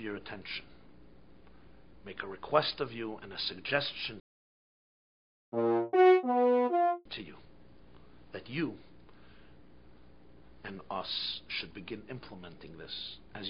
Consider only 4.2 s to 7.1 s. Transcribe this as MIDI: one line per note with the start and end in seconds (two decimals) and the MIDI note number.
5.53 5.80 46
5.94 6.14 66
6.24 6.66 59
6.69 6.91 65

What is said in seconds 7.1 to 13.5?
to you that you and us should begin implementing this. As